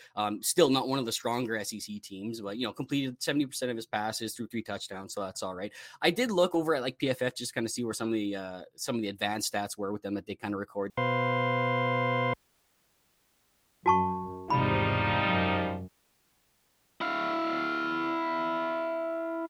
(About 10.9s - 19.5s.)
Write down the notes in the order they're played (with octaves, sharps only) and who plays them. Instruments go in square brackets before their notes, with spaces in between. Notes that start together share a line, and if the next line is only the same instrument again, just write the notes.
[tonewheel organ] B2 B4 C5 F5 C6
[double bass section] F#2 [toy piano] F#4 A5 C#6
[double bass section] G#1 E2 C3 [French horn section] F3 G3 D#4 [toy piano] B5
[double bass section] F#2
[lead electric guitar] E4 F5